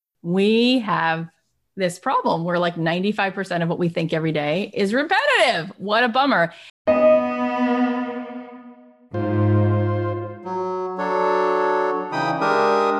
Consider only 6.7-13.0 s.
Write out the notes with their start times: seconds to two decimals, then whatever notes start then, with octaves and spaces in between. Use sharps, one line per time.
6.87 B3 D#5
9.14 G#2 F4 C5
10.45 F#3
10.98 F#3 D4 A4 C#5
12.12 C#3 E3 D#4 G5 B5 D#6
12.41 G#3 D4 G4 A#4 E5 D#6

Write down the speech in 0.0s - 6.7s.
We have this problem where like 95% of what we think every day is repetitive. What a bummer.